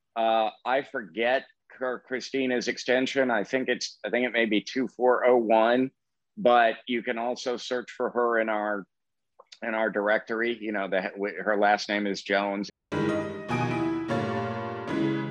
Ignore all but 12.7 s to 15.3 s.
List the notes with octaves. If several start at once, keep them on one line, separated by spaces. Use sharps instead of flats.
G2 D#3 E3 G3 G#3
D#5
D#2 B2 F3 G#5 D#6 D7
E4
G2 A#2 A3 C#5 F5 A6
C#3 E3 G#3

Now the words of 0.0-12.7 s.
Uh, I forget Christina's extension. I think it's I think it may be two four zero one, but you can also search for her in our in our directory. You know, the, her last name is Jones.